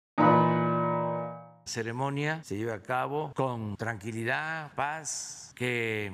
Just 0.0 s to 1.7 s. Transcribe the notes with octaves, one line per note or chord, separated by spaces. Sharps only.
A#2 E3 D#4 F4 B5 F#6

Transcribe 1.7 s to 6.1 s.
ceremonia se lleve a cabo con tranquilidad, paz, que